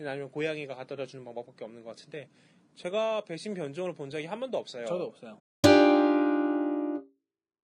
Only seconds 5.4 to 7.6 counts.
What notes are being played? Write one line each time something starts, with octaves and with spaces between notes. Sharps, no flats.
D4 D#4 F4 G4 G5 G#5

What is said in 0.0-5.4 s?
아니면 고양이가 갖다 주는 방법밖에 없는 것 같은데 제가 배신 변종을 본 적이 한 번도 없어요. 저도 없어요.